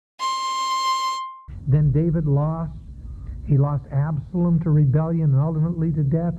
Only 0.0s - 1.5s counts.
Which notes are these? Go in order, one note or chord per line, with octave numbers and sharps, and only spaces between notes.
C6